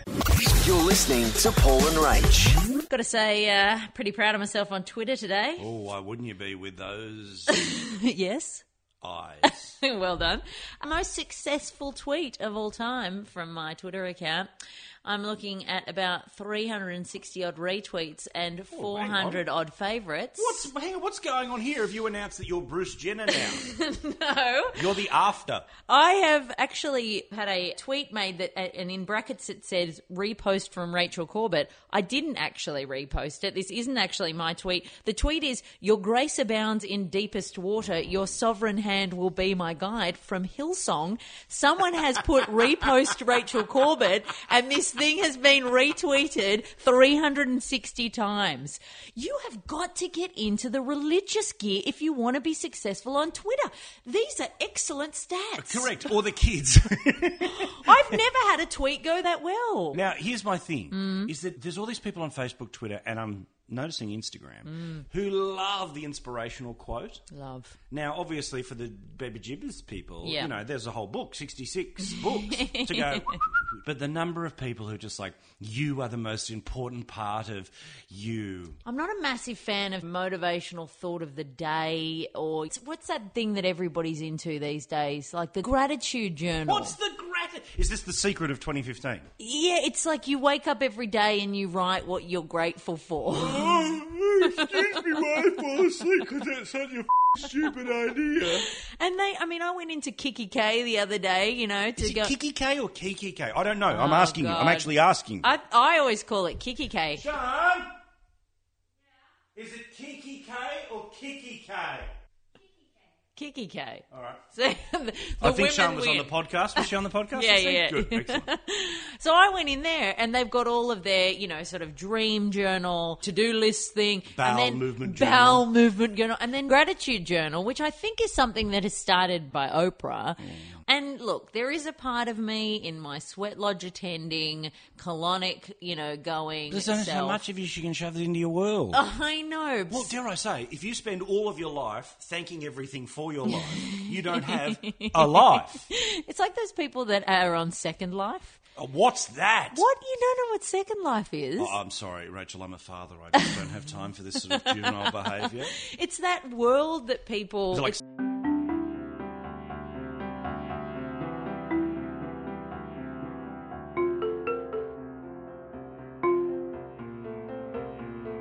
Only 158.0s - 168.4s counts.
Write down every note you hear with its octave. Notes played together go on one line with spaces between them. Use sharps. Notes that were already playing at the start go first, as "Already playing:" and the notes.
Already playing: C3
G3 C4
D2 D4
D2 E4
C3
G3
D2
D2
C3
G3
D2
D2
C3
E3
G3
D2 E4
C3
E3
G3
D2
C3
E3
G3
D2
C3 F4
F3 A4
C4 A#4
C2 A4
C3
F3
C4
C2
C3
F3 F4
C4
C2
A#2
A3
C4
C2 A#4
A#2
A3